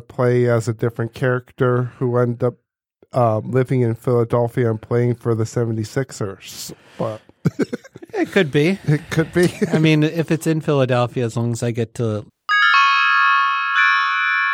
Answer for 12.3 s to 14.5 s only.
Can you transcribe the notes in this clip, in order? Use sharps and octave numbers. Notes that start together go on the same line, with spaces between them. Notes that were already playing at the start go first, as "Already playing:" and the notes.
D#6 G#6 C#7
E6 F6 A6
C#6 D#7
E6 F#6 G#6 A6 D7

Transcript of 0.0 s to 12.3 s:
play as a different character who end up um, living in Philadelphia and playing for the 76ers. But It could be. it could be. I mean, if it's in Philadelphia, as long as I get to